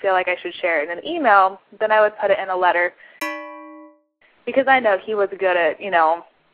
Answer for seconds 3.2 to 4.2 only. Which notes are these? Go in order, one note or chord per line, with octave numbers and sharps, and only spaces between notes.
D#4 D5 B5 C#6 B6 D7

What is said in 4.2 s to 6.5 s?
because I know he was good at, you know,